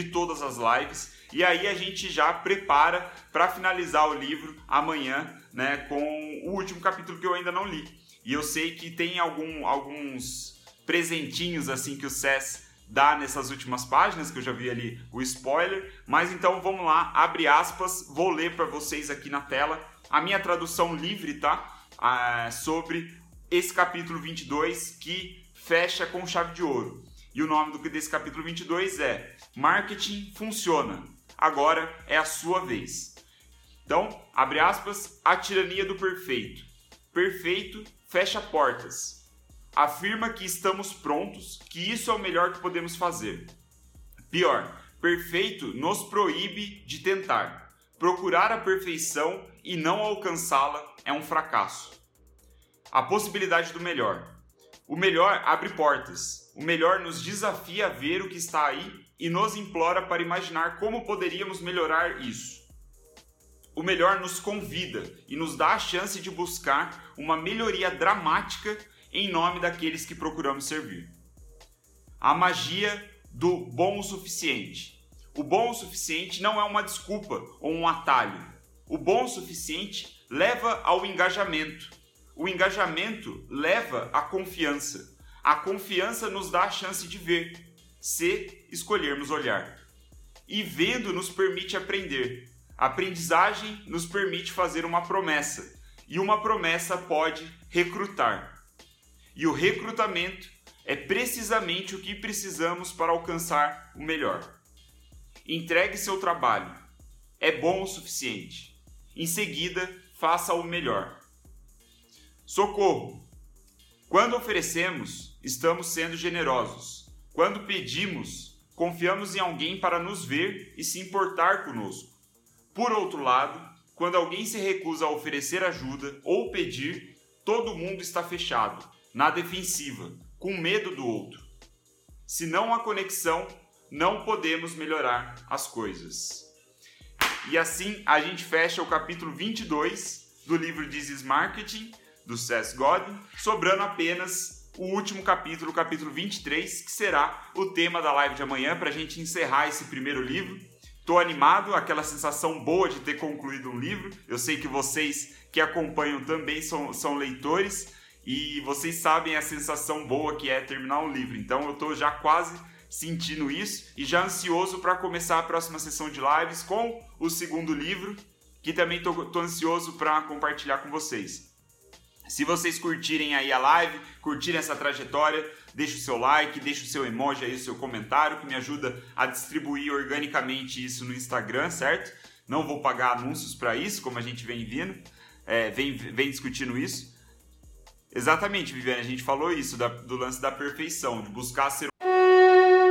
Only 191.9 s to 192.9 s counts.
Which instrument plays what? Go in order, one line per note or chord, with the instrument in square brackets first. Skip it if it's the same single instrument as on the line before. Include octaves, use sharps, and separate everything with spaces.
[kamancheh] F#4